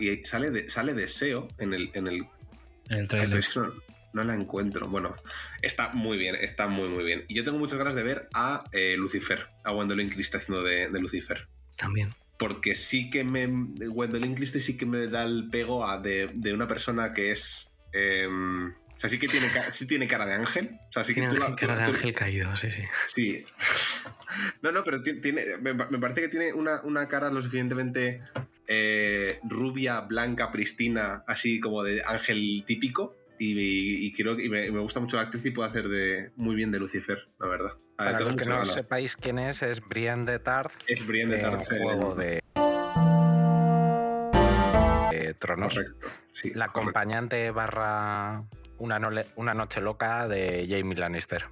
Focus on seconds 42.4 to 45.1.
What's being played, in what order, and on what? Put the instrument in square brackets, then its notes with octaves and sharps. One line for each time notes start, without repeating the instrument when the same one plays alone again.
[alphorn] F3 [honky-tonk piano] D4
[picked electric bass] E3 [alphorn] A#3
[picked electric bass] A#1 G#3 [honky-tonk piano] G2 F3 G3
[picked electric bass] G#1 D#2 [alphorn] E3 [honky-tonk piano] A3